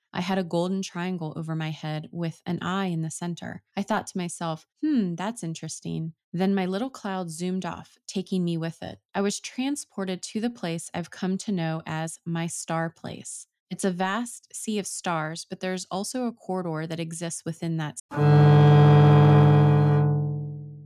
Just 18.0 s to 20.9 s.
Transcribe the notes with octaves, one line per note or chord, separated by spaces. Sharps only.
G#2 D3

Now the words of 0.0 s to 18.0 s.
I had a golden triangle over my head with an eye in the center. I thought to myself, hmm, that's interesting. Then my little cloud zoomed off, taking me with it. I was transported to the place I've come to know as my star place. It's a vast sea of stars, but there's also a corridor that exists within that